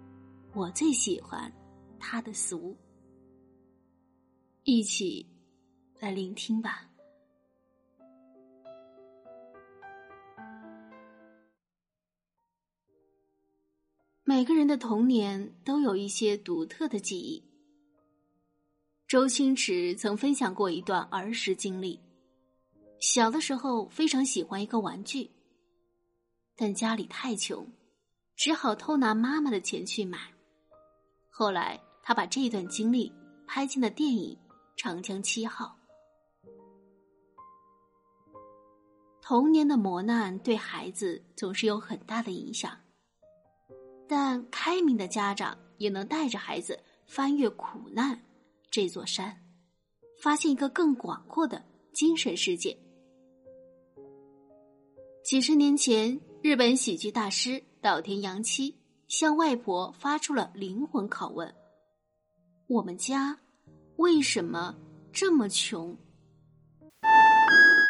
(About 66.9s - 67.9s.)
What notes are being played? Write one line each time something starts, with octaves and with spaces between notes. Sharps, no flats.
A5
G#6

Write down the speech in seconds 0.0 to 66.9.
我最喜欢她的俗。一起来聆听吧。每个人的童年都有一些独特的记忆。周星驰曾分享过一段儿时经历：小的时候非常喜欢一个玩具，但家里太穷。只好偷拿妈妈的钱去买。后来，他把这段经历拍进了电影《长江七号》。童年的磨难对孩子总是有很大的影响，但开明的家长也能带着孩子翻越苦难这座山，发现一个更广阔的精神世界。几十年前，日本喜剧大师。岛田洋七向外婆发出了灵魂拷问：“我们家为什么这么穷？”